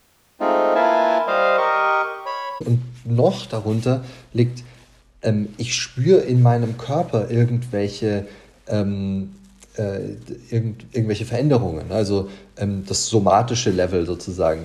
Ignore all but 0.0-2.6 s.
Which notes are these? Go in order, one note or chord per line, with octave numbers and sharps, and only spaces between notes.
G#3 A3 C4 D#4 F4
A#3 E4 F4 B4 G#5 A5
G3 C5 D#5 F5
G4 A#4 D#5 C#6
C#5 B5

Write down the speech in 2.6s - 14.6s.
Und noch darunter liegt, ähm, ich spüre in meinem Körper irgendwelche, ähm, äh, irgend, irgendwelche Veränderungen. Also ähm, das somatische Level sozusagen.